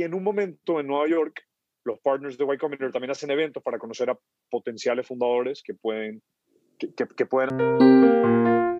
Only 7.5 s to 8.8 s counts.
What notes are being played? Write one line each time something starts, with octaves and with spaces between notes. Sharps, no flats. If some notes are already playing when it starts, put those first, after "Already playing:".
Already playing: C3
A#4
C4 G4
A#3
A#2
F4